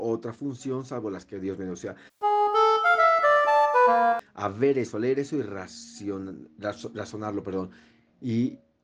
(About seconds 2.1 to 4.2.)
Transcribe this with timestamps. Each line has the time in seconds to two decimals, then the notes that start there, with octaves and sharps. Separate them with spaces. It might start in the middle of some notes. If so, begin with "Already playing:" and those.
2.22 G#4
2.54 A4
2.84 F5
2.98 E5
3.23 D5
3.47 A5
3.74 B4
3.87 A#3